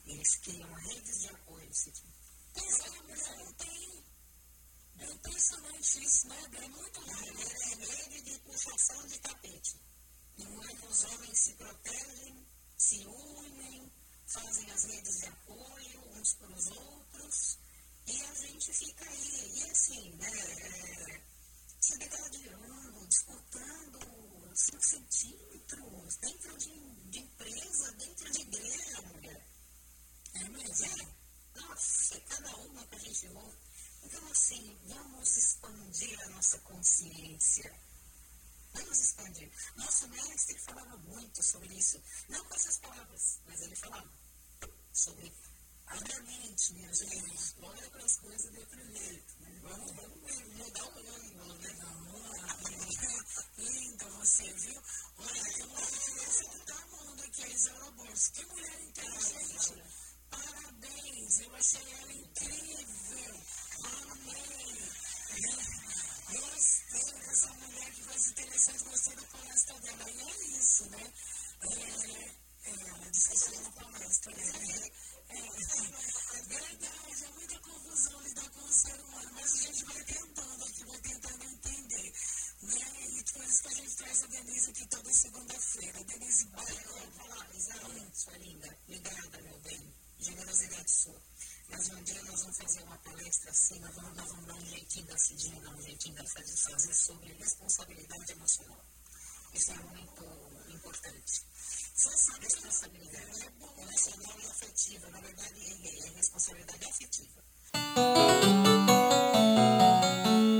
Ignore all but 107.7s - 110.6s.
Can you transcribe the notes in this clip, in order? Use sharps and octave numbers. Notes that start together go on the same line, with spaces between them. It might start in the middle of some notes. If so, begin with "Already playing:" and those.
D4
B3
C#3 E4
F#4
G3 G4
D4 A4
B3 C#5
C#4
A3
B2
F#3
C#4
A3